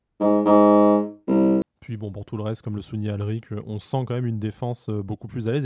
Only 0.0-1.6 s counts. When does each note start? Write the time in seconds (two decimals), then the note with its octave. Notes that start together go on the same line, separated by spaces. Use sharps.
0.20 G#2
0.45 G#2
1.28 C2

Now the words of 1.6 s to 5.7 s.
Puis bon, pour tout le reste, comme le soulignait Alric, on sent quand même une défense euh, beaucoup plus à l'aise.